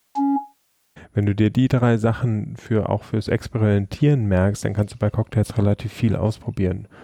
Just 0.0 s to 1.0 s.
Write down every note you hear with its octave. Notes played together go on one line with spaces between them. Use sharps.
C#4